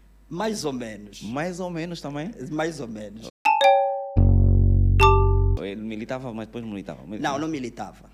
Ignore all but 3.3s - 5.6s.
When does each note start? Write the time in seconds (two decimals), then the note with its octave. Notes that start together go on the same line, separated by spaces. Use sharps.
3.45 G#5 A5
3.61 C#5 G5
4.17 F#1
5.00 G4 A5 D6